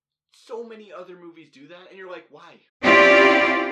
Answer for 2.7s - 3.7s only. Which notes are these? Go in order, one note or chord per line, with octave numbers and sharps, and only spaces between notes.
C4 C#4 E4 F4 G4 D5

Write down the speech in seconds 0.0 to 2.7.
so many other movies do that, and you're like, why?